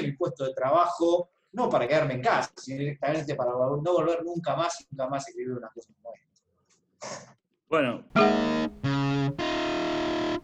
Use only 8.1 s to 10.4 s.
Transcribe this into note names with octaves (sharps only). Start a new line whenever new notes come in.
G#3 A#3 D#4 G#4 F#5
C#3
D#4 F4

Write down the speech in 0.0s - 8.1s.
mi puesto de trabajo, no para quedarme en casa, sino directamente para no volver nunca más y nunca más escribir una cosa como esta. Bueno,